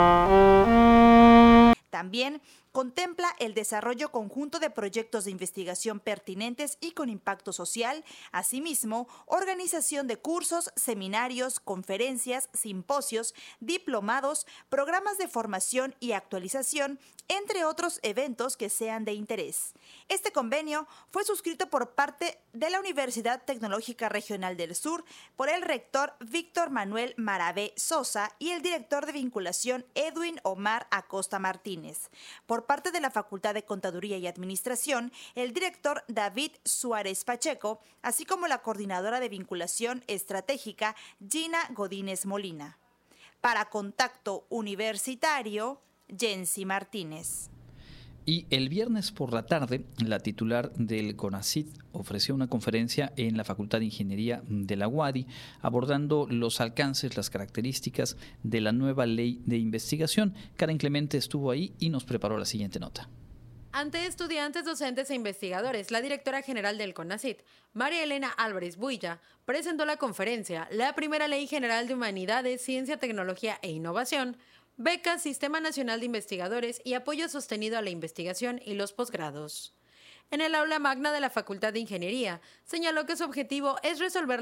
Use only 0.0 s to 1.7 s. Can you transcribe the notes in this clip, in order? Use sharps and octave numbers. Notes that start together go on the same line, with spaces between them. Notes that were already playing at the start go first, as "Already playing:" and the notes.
Already playing: F3
G3
A#3